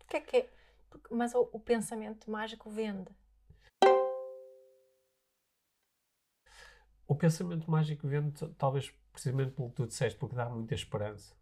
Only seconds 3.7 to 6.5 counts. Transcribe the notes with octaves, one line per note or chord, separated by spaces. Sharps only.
G4 C5